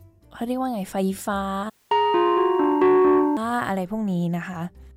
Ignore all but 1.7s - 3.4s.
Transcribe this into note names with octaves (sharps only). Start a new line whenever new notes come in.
G#4 A#5
F4
F#4
D4
F#4
D4